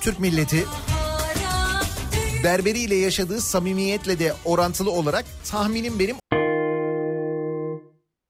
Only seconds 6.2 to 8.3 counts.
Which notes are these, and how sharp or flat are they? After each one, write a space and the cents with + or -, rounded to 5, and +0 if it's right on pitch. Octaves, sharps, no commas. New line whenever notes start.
D#3 +0 F4 +0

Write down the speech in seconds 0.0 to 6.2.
Türk milleti berberiyle yaşadığı samimiyetle de orantılı olarak tahminim benim